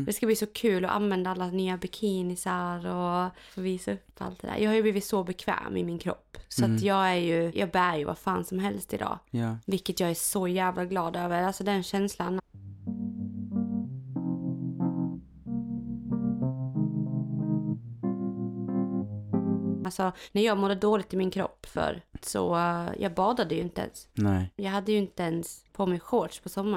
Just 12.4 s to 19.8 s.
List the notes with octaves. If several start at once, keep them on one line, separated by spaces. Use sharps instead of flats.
G2
G3 A#3
G2
G3 A#3
C3
F3 C4 D#4
C3
F3 C4 D#4
C2
C3 G3 A#3
C2
C3 G3 A#3
C3
D#3 G#3 D#4
C3
D#3 G#3 D#4
A#2
G3 C4 F4
A#2
G3 C4 F4
G#2
F3 G#3 C4 G4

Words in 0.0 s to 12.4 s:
Det ska bli så kul att använda alla nya bikinisar och få visa upp allt det där. Jag har ju blivit så bekväm i min kropp. Så Mm. att jag är ju, jag bär ju vad fan som helst idag. Ja. Vilket jag är så jävla glad över. Alltså den känslan.